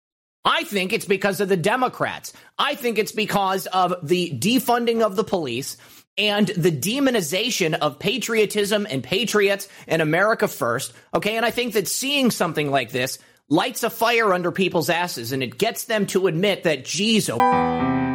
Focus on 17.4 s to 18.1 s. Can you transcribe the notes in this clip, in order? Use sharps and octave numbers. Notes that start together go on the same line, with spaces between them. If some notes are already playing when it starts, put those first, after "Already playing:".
Already playing: B3 G5 B5
E2
C3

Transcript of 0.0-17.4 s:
I think it's because of the Democrats. I think it's because of the defunding of the police and the demonization of patriotism and patriots and America first. Okay. And I think that seeing something like this lights a fire under people's asses and it gets them to admit that, geez, oh,